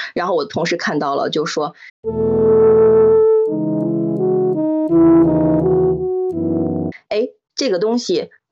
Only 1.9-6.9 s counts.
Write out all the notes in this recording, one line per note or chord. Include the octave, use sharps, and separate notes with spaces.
E2 B2 A3 A4
C#3 E3 G#3 D#4
E4
F#4
D#4
D#2 C#3 E3 E4
D#4
F#4
F#4
F#2 E3 B3 D#4 E4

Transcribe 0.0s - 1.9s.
然后我同事看到了就说